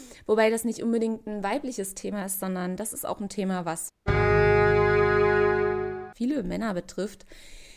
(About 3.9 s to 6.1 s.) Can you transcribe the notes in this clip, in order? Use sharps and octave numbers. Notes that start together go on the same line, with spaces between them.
G#1 E2 C3 G#3 F#4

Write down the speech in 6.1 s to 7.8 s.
viele Männer betrifft.